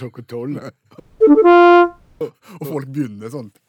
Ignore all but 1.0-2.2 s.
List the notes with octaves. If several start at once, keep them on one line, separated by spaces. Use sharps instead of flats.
A4
D4
A4
F4